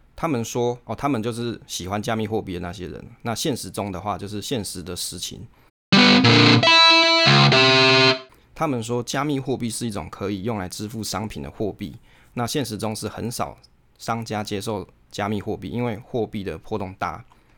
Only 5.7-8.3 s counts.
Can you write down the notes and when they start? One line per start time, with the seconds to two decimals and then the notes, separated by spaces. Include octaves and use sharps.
5.93 G3 B3
6.24 A#2 D3
6.63 E5 B5
7.26 C#2
7.52 G4 E5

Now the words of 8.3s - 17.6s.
他们说，加密货币是一种可以用来支付商品的货币。那现实中是很少商家接受加密货币，因为货币的波动大。